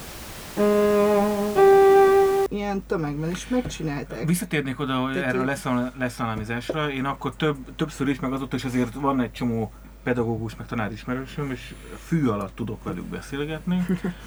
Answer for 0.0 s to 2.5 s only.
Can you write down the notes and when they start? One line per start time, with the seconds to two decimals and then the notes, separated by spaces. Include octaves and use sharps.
0.57 G#3
1.56 G4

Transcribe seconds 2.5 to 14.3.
Ilyen tömegben is megcsinálták. Visszatérnék oda hogy Tehát, erről leszal- leszállamizásra. Én akkor több, többször is, meg azóta is azért van egy csomó pedagógus, meg tanárismerősöm, és fű alatt tudok velük beszélgetni.